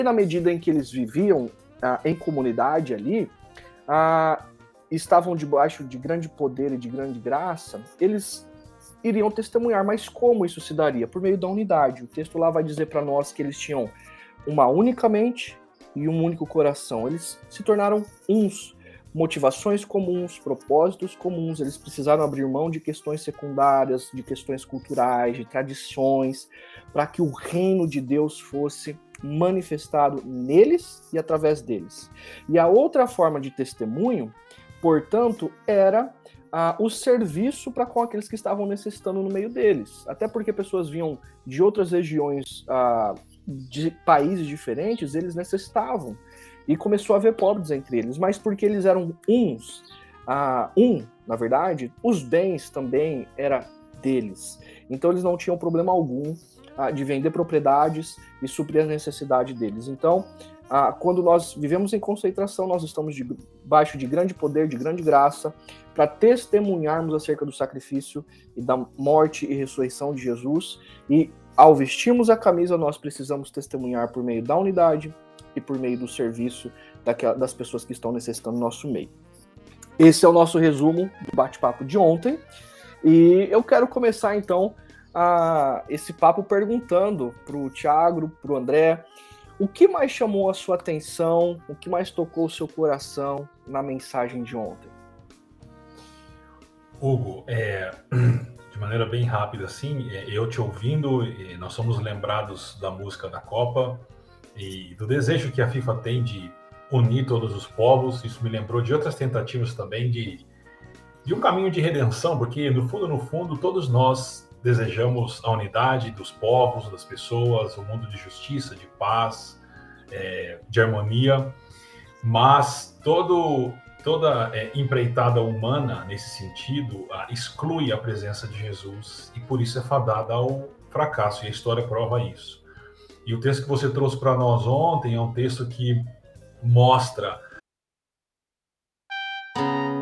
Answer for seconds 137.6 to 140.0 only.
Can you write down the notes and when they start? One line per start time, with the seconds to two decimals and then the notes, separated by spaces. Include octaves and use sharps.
139.11 G5
139.55 C#3 B3 A#5